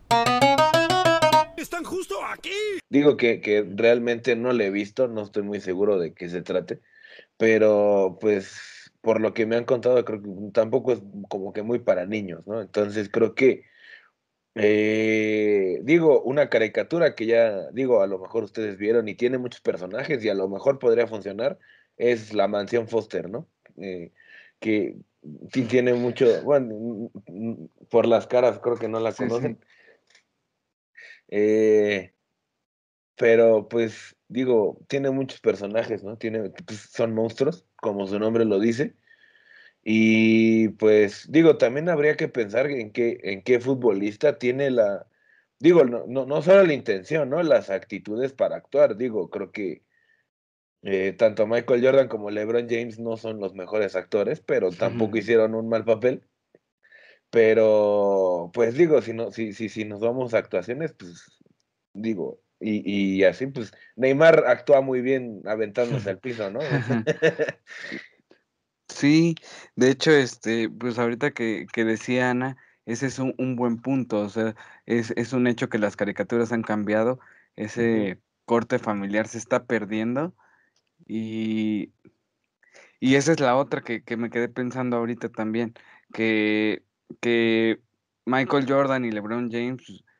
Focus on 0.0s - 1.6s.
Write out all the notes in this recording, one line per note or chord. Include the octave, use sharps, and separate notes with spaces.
A#3
B3
C#4
D#4
E4
F#4
E4
D#4
D#4